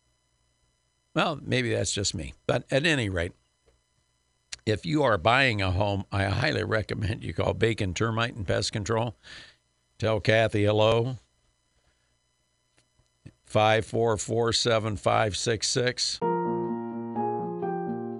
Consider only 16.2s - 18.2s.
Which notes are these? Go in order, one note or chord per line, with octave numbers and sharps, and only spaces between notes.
F3 A#4 A#5
A#2
A#2
A#2
A#2 G#4 G#5
F3
F3 G4 G5
A#2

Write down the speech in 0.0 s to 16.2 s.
Well, maybe that's just me. But at any rate, if you are buying a home, I highly recommend you call Bacon Termite and Pest Control. Tell Kathy hello. 5447566.